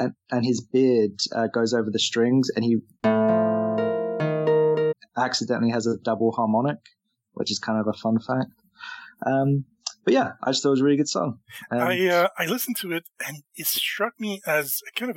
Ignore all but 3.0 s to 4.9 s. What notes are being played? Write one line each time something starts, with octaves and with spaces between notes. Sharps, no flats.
A2
F3
A#4
D#3
A#4
A#4